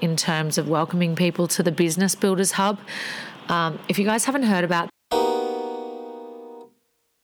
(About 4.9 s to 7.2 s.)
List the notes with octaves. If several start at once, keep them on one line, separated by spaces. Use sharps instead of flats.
A#3 B3 D#4 F#4 G4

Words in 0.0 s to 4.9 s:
in terms of welcoming people to the Business Builders Hub. Um, if you guys haven't heard about